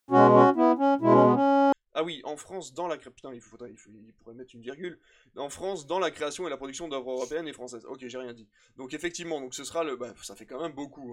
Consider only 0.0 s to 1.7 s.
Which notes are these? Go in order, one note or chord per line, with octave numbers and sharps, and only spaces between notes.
B2 G#3 C#4 F#4
C#4 F#4
B3 E4
C#4
B2 G#3 E4
C#4
B3
C#4